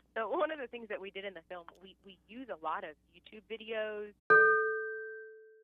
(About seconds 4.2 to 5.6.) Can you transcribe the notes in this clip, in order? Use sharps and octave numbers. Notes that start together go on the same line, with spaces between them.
A4 G6